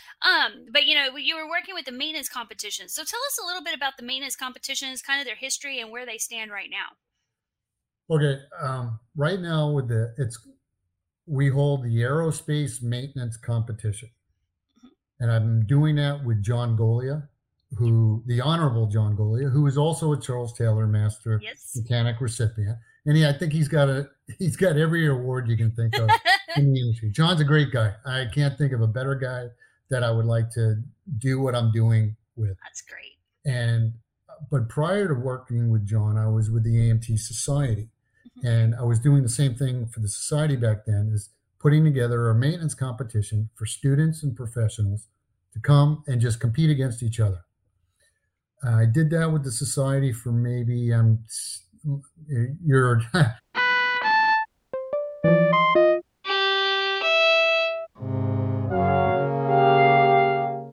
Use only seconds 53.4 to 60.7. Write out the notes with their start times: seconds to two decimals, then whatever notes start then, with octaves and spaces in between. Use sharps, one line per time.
53.56 B4
54.04 A5
54.73 C5
54.93 D5
55.24 E3 F3 D5
55.53 D#5 C6
55.75 F4 D#5
56.26 G4
57.03 E5
57.99 G#2 C3
58.72 F#2 C#3 F#3 F5
59.12 C#3 A#3
59.47 G4 F5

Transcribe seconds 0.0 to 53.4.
Um, but you know, you were working with the maintenance competitions. So tell us a little bit about the maintenance competitions, kind of their history and where they stand right now. Okay, um, right now with the it's we hold the aerospace maintenance competition, Mhm. and I'm doing that with John Goglia, who the Honorable John Goglia, who is also a Charles Taylor Master Yes. Mechanic recipient, and he, I think he's got a he's got every award you can think of in the industry. John's a great guy. I can't think of a better guy that I would like to do what I'm doing with. That's great. And but prior to working with John, I was with the AMT Society. And I was doing the same thing for the society back then, is putting together a maintenance competition for students and professionals to come and just compete against each other. I did that with the society for maybe um you're